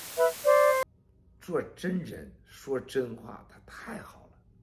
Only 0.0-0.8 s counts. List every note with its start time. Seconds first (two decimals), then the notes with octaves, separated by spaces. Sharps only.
0.17 B4 E5
0.45 C5 D5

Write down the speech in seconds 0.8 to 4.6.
做真人说真话，他太好了，